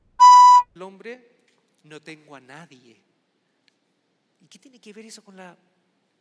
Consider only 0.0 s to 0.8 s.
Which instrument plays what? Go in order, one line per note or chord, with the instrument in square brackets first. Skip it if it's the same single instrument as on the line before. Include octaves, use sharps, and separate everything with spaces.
[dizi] B5